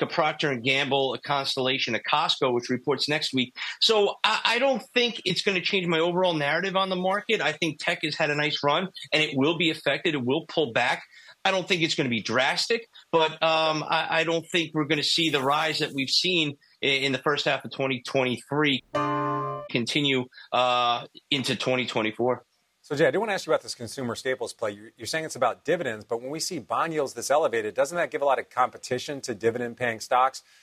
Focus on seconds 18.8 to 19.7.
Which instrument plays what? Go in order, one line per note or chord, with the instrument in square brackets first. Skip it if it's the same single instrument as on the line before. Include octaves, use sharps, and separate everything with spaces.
[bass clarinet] C#3 [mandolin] C4 F4 D#5 [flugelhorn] D4 [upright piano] D5